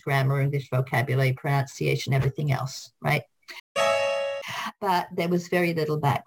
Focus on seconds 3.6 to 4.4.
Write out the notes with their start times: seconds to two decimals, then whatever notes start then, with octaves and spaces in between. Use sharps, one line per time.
3.76 C#5 D#5 E5 G#5 A5